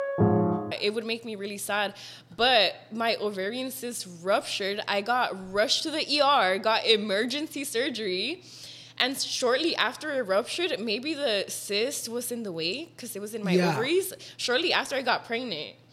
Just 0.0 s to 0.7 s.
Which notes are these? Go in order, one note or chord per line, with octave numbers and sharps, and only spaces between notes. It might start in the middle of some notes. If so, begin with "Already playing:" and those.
Already playing: C#5
G#2 F3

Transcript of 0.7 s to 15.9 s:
Yeah, it would make me really sad. But my ovarian cyst ruptured. I got rushed to the ER, got emergency surgery. And shortly after it ruptured, maybe the cyst was in the way because it was in my Yeah. ovaries. Shortly after I got pregnant.